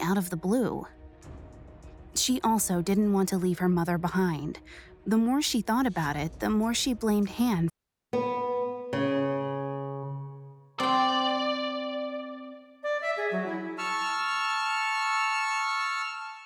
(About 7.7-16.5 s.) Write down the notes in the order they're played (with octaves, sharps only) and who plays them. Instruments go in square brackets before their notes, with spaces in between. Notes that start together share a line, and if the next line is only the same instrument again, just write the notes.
[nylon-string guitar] B3
C#3
[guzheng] C4 G5 [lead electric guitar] D5
[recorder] D5
E5
G#4
F#3
E4
[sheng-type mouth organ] A5 C#6 E6 F6